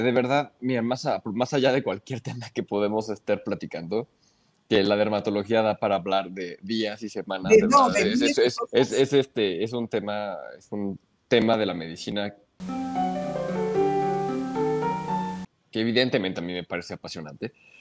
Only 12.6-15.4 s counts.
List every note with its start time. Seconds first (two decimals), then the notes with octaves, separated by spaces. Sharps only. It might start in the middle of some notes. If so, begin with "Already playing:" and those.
Already playing: F#2
12.69 C4
12.95 F#3 F#5
13.15 D5
13.22 D#2
13.36 C5
13.48 F#3
13.55 A4
13.74 D3 G4
14.02 F#3
14.28 C4
14.55 D#3 A4
14.82 F#2 A#4
15.08 F#2 A5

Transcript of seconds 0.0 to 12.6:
De verdad, mira, más, más allá de cualquier tema que podemos estar platicando, que la dermatología da para hablar de días y semanas. es, este, es un tema, es un tema de la medicina